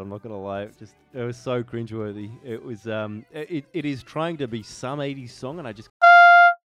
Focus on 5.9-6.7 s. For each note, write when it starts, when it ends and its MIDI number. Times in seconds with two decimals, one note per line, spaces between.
6.03 6.49 77